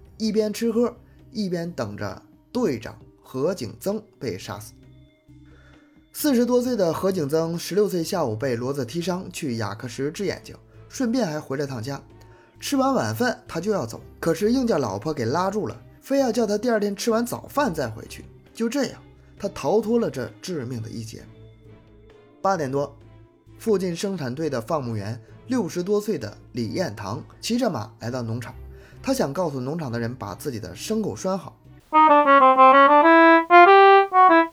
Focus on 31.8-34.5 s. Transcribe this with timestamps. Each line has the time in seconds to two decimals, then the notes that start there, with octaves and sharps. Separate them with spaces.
31.94 D#4
32.10 D4
32.26 C#4
32.40 C4
32.57 C4
32.73 C#4
32.88 D4
33.03 E4
33.51 F4
33.66 G4
34.14 F#4
34.29 E4